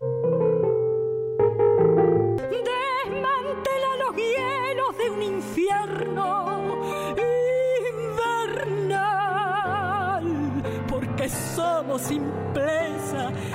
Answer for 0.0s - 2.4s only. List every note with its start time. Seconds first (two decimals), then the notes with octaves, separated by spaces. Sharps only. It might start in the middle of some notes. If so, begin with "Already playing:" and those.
Already playing: C3 A#4 C5
0.24 E3 B4
0.33 C5
0.40 A4 B4
0.63 B2 G4 A4
1.39 A2 G#4 A#4
1.59 G#4 A#4
1.78 E3 G4 A4
1.97 F4 G4
2.16 A2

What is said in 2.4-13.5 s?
desmantela los hielos de un infierno invernal. Porque somos simpleza,